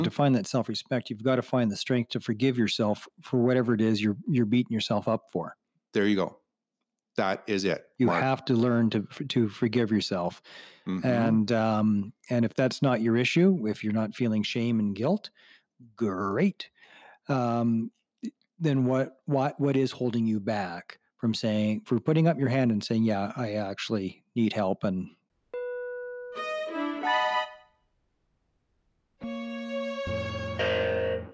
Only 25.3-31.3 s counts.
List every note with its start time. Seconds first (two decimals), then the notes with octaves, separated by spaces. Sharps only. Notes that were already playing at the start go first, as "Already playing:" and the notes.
25.54 B4
26.37 D#5
26.72 D4 E4
27.03 D#5 F#5 A5 B5 A6
29.23 A#3 C#5
30.07 F2 A2
30.59 A#4 C5 D#5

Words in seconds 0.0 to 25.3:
to find that self-respect you've got to find the strength to forgive yourself for whatever it is you're you're beating yourself up for there you go that is it you Mark. have to learn to to forgive yourself Mhm. and um and if that's not your issue if you're not feeling shame and guilt great um then what what what is holding you back from saying for putting up your hand and saying yeah i actually need help and